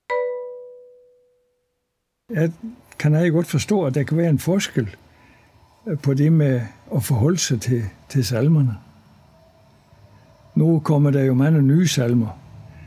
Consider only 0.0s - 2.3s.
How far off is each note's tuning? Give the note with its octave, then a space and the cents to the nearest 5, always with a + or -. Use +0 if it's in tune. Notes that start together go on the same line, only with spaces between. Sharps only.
B4 +0 D5 +0 B5 -15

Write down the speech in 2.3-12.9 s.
at, kan jeg godt forstå, at der kan være en forskel øh, på det med at forholde sig til, til salmerne. Nu kommer der jo mange nye salmer.